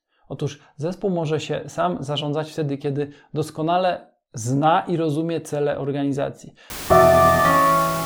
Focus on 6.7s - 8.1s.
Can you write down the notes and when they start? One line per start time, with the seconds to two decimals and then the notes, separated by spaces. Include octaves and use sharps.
6.90 F2 C3 E3 F#4 D#5 E5 A5 D6
7.45 E3 C#4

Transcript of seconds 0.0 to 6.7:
Otóż zespół może się sam zarządzać wtedy, kiedy doskonale zna i rozumie cele organizacji,